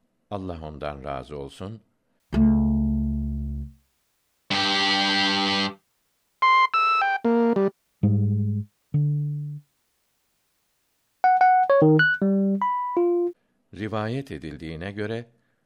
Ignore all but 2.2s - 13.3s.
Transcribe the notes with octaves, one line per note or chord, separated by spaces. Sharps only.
C#2 A3
G2 G4
C6
E6
G5
A#3
G3
G#2 G3 G#3
D3
F#5
F#5
C#5
D#3
F#6
G3
B5
F4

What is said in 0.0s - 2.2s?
Allah ondan razı olsun